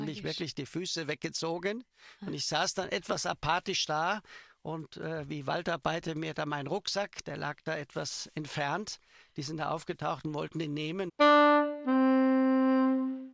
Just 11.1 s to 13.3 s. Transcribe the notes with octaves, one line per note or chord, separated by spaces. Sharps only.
D4
C4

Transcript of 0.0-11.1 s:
nämlich wirklich die Füße weggezogen. Und ich saß dann etwas apathisch da. Und äh, wie Waldarbeiter mir da meinen Rucksack, der lag da etwas entfernt. Die sind da aufgetaucht und wollten den nehmen.